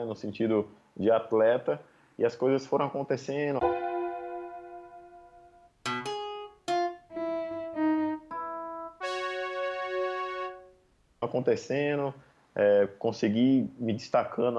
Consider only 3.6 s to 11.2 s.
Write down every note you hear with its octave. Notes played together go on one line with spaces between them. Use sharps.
F4 B4 G5
B2
G#4
F4
E4
D#4
E4
F#4 C#5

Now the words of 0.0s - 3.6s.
no sentido de atleta, e as coisas foram acontecendo,